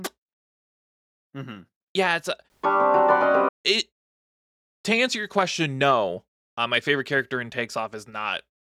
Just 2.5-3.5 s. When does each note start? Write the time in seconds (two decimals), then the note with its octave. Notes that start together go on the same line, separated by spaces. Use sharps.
2.63 G3 D4 C#6
2.80 C4
2.94 F#3 A#5
3.08 D5 F#5 B5 C6
3.21 C#4 D#5 C6
3.34 G3 C4 B4